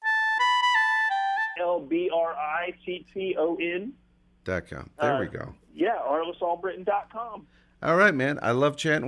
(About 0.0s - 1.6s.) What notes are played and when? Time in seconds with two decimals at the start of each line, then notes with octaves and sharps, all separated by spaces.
0.04 A5
0.40 B5
0.62 B5
0.75 A5
1.10 G5
1.37 A5